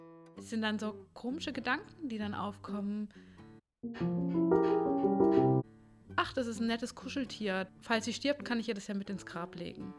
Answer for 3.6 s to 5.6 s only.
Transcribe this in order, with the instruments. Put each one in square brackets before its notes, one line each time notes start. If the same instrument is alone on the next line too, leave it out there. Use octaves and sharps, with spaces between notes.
[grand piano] A#3
F3
C#4
E4
[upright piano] G4 A#4 [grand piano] G#4
[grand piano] G#4
C#4
G3
[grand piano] E4 [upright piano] G4 A#4
[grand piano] C3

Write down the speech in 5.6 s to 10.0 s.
ach, das ist ein nettes Kuscheltier. Falls sie stirbt, kann ich ihr das ja mit ins Grab legen.